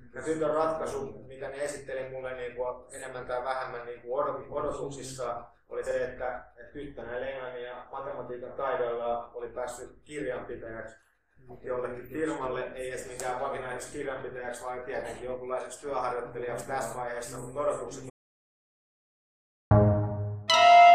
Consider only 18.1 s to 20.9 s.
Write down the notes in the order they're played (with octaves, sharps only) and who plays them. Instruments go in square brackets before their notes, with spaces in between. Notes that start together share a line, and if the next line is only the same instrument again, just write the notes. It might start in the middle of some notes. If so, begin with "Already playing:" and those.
[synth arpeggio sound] G#2
[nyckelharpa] E5 F5 [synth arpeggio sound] A#5 B5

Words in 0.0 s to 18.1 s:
Ja tytön ratkaisu, mitä ne esitteli mulle niin kuin enemmän tai vähemmän niin kuin odotuksissa, oli se, että, että englannin ja matematiikan taidoilla oli päässyt kirjanpitäjäksi jollekin firmalle, ei edes mikään vakinaiseksi kirjanpitäjäksi, vaan tietenkin jonkunlaiseksi työharjoittelijaksi tässä vaiheessa, mutta odotukset